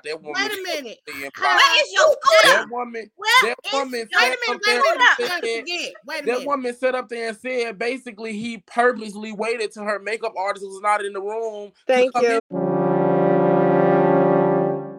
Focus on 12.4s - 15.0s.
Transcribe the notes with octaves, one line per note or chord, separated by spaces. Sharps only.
D3 F3 G3 C#4